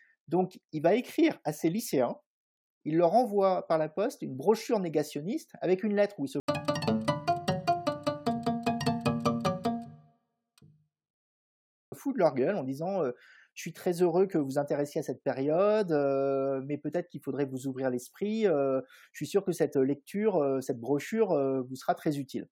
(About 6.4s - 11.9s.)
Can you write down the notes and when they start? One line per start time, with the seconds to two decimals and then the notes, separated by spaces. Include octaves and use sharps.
6.49 D4
6.55 G#5
6.68 D4
6.76 A#5
6.82 A5
6.88 A2
7.08 D4 B5
7.28 F4
7.48 F#3 A#5
7.68 F4
7.87 D4
8.07 D4
8.27 A#3
8.47 A#3
8.67 A#3 G#5
8.81 A#5
8.87 A#3 A5
9.06 A#2 G#5
9.26 A#2 D6
9.45 F#3 D6
9.65 A#3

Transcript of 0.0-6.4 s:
Donc, il va écrire à ces lycéens, il leur envoie par la poste une brochure négationniste avec une lettre où il se